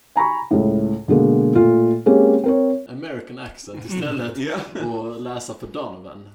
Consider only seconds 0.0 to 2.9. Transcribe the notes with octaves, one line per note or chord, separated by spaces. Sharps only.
G#5 A#5 B5 C#6
C#2 A2
B2 D3 G#3 A#3
A#2 A3 F4
G#3 A#3 C4 C#4 G4 G#4
C4 A#4 C#5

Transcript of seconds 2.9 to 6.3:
American accent istället? Och läsa för Donovan.